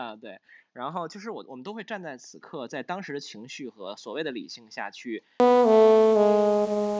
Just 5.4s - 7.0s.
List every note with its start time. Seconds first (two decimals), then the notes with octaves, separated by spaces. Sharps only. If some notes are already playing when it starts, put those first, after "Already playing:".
Already playing: B3
5.66 A3
6.16 G#3
6.67 G#3